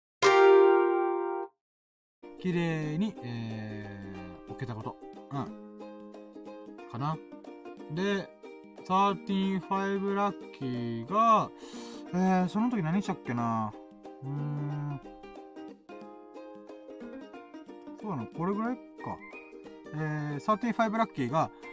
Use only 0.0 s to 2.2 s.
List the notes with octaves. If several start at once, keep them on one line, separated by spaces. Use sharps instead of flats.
F4 G4 A#4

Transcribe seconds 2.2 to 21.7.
綺麗に、えー、置けたこと。うん。かな。で、13 5ラッキーが、えー、その時何したっけなうーん。そうなのこれぐらいか。えー、13 5ラッキーが、